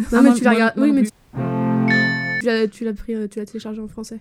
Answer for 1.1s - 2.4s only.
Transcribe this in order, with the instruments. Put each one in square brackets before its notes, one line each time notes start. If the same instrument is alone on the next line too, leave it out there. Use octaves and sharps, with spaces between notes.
[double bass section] C3 F3 A3
[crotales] A6 C#7